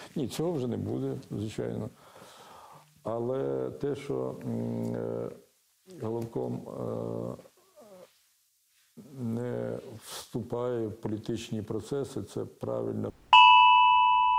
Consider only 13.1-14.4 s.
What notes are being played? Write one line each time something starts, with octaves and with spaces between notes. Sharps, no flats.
A5 B5 E7 F#7